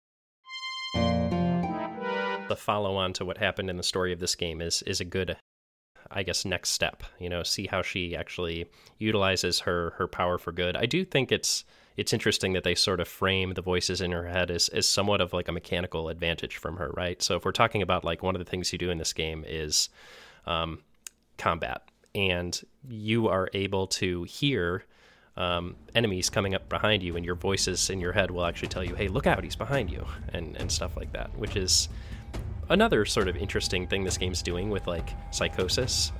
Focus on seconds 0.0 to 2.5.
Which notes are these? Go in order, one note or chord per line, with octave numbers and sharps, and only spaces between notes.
C6
F2 A#2 F4
C3 F3 F4
A3 D#4 E4 G5
G3 A#4 B4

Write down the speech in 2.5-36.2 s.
a follow on to what happened in the story of this game is is a good, I guess, next step. You know, see how she actually utilizes her her power for good. I do think it's it's interesting that they sort of frame the voices in her head as as somewhat of like a mechanical advantage from her, right? So if we're talking about like one of the things you do in this game is um, combat, and you are able to hear um, enemies coming up behind you, and your voices in your head will actually tell you, "Hey, look out! He's behind you," and and stuff like that, which is another sort of interesting thing this game's doing with like psychosis.